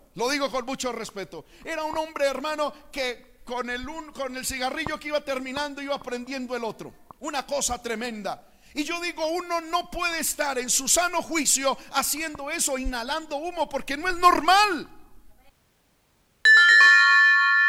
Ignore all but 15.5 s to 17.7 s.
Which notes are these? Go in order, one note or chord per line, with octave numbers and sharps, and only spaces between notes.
A6
F6
A#6
C#6
A#6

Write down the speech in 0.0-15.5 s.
Lo digo con mucho respeto. Era un hombre, hermano, que con el, un, con el cigarrillo que iba terminando iba prendiendo el otro. Una cosa tremenda. Y yo digo, uno no puede estar en su sano juicio haciendo eso, inhalando humo, porque no es normal.